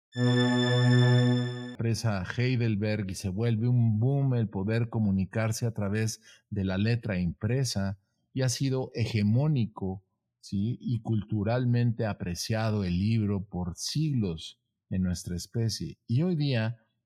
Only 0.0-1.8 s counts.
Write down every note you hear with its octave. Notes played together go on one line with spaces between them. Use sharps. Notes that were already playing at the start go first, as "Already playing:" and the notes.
B2 A6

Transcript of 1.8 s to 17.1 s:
presa Heidelberg y se vuelve un boom el poder comunicarse a través de la letra impresa y ha sido hegemónico ¿sí? y culturalmente apreciado el libro por siglos en nuestra especie. Y hoy día